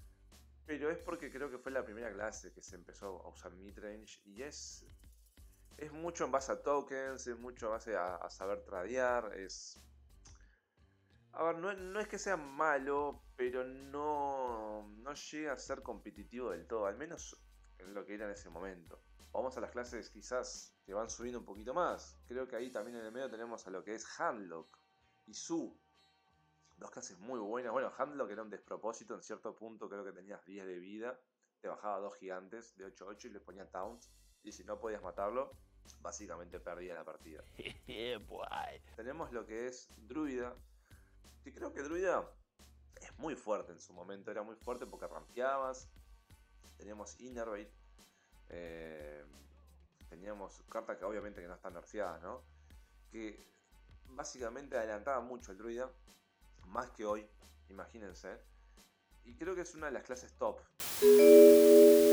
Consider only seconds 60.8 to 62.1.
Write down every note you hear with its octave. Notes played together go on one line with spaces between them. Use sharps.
B3 G#4
E4 D5
B3